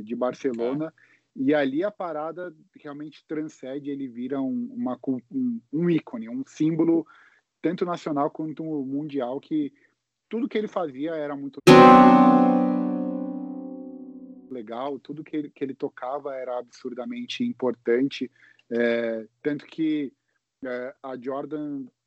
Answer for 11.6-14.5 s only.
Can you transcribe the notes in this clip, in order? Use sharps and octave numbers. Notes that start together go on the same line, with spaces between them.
F#3 B3 C4 D4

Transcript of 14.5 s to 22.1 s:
legal, tudo que ele, que ele tocava era absurdamente importante, é, tanto que é, a Jordan